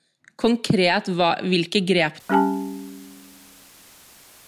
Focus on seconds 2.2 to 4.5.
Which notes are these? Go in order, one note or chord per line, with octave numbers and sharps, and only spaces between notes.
G3 C#4 G4 G#5 A5